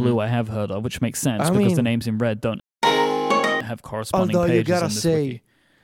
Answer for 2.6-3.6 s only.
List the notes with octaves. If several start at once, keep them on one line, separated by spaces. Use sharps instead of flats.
D#3 G#3 C4 F4 G#4 A#4
C#5
D#5